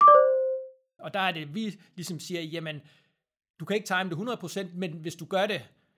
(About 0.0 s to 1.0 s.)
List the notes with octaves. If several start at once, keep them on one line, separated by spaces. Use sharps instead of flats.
D6
D5
C5